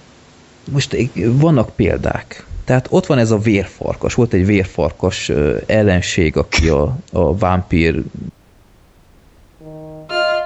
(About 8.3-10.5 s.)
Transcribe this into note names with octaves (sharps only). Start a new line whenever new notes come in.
D#3
F4 D#5 F6